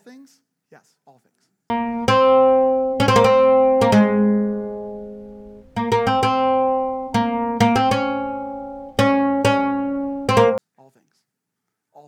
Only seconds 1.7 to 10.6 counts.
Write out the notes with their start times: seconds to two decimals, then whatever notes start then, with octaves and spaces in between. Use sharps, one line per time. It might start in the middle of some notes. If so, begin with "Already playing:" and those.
Already playing: A#3
2.08 C4
3.00 C#4
3.08 C4
3.16 A#3
3.24 C4
3.81 A#3
3.92 G#3
5.76 A#3
5.92 A#3
6.07 C4
6.23 C4
7.14 A#3
7.60 A#3
7.76 C4
7.91 C#4
8.99 C#4
9.45 C#4
10.29 C4
10.37 A#3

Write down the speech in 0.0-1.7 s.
things? Yes, all things.